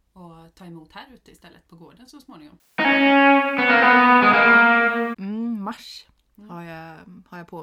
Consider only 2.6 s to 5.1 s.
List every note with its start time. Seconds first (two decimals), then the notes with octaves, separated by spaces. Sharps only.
2.79 D#4
2.85 C#4
3.58 B3
3.70 A#3
3.82 B3
4.22 G#3
4.33 A#3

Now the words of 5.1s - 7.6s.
Mm, mars Mm. har, jag, har jag på